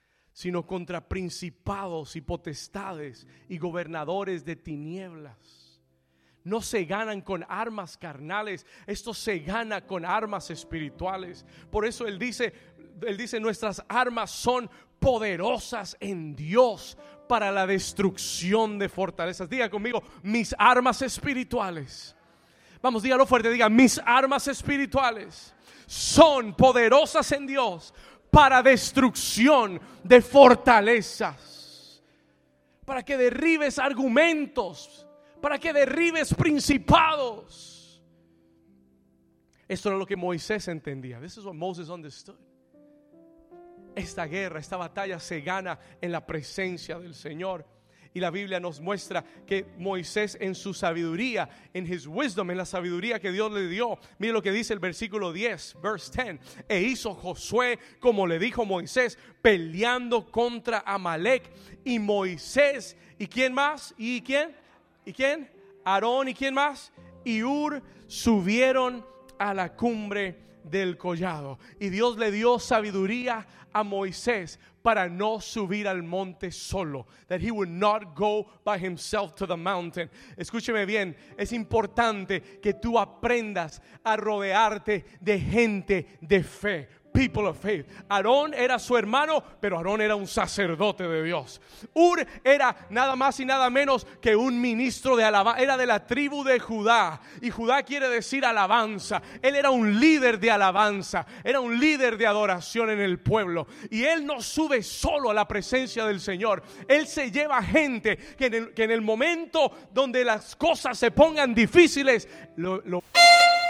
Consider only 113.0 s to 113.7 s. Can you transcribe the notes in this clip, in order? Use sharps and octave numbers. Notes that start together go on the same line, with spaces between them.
F5